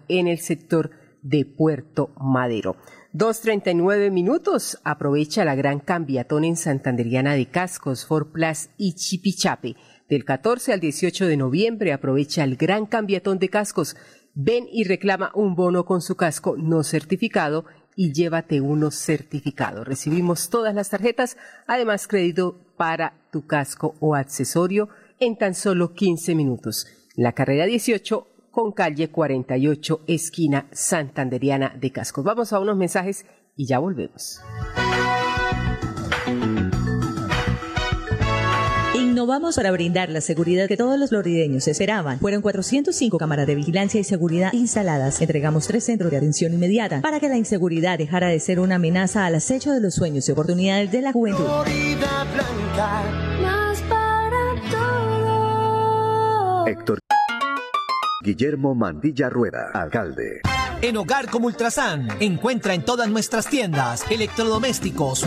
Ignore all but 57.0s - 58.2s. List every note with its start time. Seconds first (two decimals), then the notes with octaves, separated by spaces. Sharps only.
57.11 G#5
57.28 A#3
57.41 C#4
57.56 B4
57.74 D6
57.89 C6
58.03 D#6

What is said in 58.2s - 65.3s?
Guillermo Mandilla Rueda, alcalde. En Hogar como Ultrasan encuentra en todas nuestras tiendas electrodomésticos,